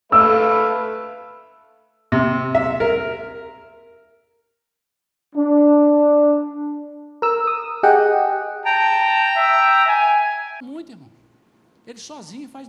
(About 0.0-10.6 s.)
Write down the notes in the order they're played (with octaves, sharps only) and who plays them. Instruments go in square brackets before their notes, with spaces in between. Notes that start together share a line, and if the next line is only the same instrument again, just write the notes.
[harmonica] A3 B4 F5 [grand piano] E6
[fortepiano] C3
E5
A#4
[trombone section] D4
[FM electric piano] A#4 E6
D#6
G4 G#4 D#5 F#5 G5
[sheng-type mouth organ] G5 A#5 [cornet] A5
[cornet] E5
G#5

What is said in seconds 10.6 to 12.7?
muito, irmão. Ele sozinho faz